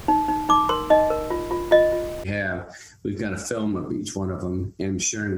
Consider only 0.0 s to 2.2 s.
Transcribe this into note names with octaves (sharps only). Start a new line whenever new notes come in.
D#4
D#4
D#4 D6
A#4 C6
D#4 D#5
A#4
F4
F4
F4 D#5
F4